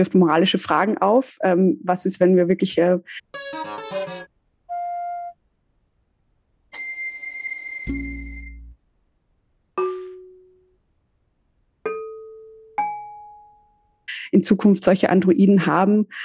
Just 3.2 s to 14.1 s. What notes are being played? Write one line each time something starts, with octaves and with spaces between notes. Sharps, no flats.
C#5
D#4
G#2
A4
F#3
F3
F5
C7
A#1 A#2 C#4
F#4
A4
G#5